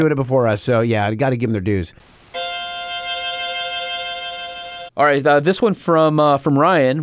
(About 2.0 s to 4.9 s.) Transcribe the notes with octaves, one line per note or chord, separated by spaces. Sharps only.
C5 F5